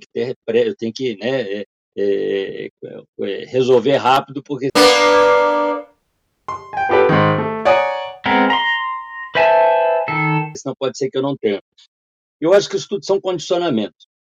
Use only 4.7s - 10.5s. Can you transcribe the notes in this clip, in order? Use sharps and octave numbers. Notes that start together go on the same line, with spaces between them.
A#3 B3 D4
C6
G5 G#5
B3 F4 G4 A4 B4
G#2 D#3
A3
C#5 D5 F#5 G#5 A#5 D#6
G#3 B3 C4 A#4
A#5 C6
B4 C5 E5 G#5 A5
D#3 A4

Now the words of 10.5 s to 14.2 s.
senão pode ser que eu não tenha. Eu acho que isso tudo são condicionamentos,